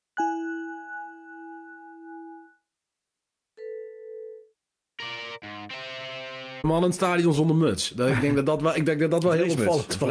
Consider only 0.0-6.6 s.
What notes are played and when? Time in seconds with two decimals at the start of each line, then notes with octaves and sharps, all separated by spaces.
0.17 E4 G#5 F#6
3.57 A4 B4
5.00 A#4 D5
5.43 G#2
5.70 C4 E5